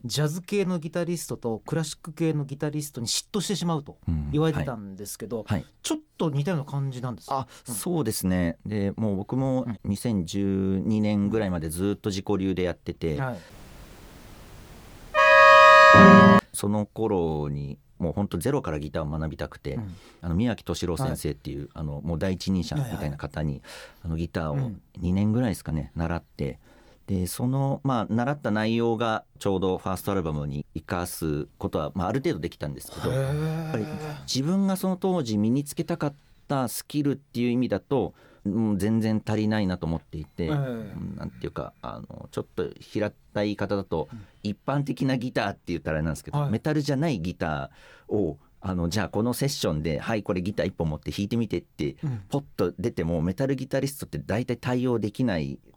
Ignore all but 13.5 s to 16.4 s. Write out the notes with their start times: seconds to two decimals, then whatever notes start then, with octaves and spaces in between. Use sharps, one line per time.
15.17 C#5 D#5 B5
15.94 A#1 G3